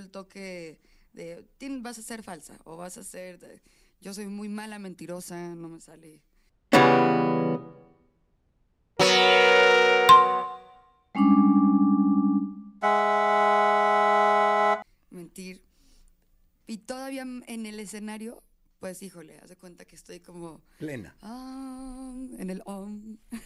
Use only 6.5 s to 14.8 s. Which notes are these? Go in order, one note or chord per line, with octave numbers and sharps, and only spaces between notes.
C#3 E3 G3 G#3 B3 C#4
F#3 B3 A#4
C6
G3 G#3 C#4 D4 D6
G#3 E5 F#5